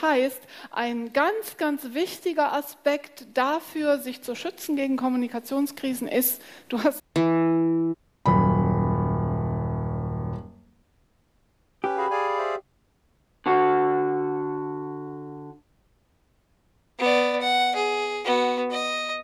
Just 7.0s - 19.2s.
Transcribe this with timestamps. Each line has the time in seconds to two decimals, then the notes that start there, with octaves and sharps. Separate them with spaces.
7.16 E3
8.26 D#1 F#2 B5
11.84 C#4 G4 B4
11.97 F#4 G#4 F5 B5
12.11 G#4 D5 F5 G#5
12.38 C5 E5
13.46 D3 F#4
16.99 B3 D5
17.41 F#5
17.75 G#4
18.25 B3 F#4
18.71 D#5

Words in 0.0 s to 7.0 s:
heißt, ein ganz, ganz wichtiger Aspekt dafür, sich zu schützen gegen Kommunikationskrisen ist, du hast